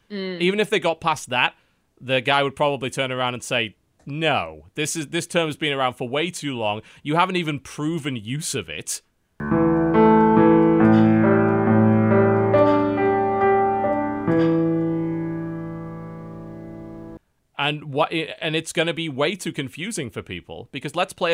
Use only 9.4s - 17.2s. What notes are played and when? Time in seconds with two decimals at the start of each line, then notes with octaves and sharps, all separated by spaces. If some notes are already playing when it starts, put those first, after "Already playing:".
Already playing: D2
9.51 E3
9.94 A3
10.37 E3
10.80 A2
11.24 G3
11.67 A2
12.11 G3
12.54 D4
12.97 G4
13.41 G4
13.84 D4
14.27 E3